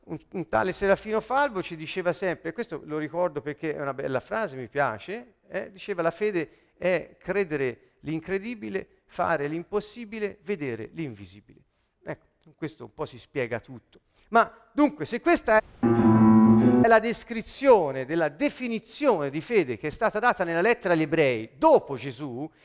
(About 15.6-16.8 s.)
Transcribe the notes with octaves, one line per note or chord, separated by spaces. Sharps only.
A#2
A2
A2
A#2
B2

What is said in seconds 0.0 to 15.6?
un, un, tale Serafino Falvo, ci diceva sempre, questo lo ricordo perché è una bella frase, mi piace, eh, diceva la fede è credere l'incredibile, fare l'impossibile, vedere l'invisibile. Questo un po' si spiega tutto. Ma dunque, se questa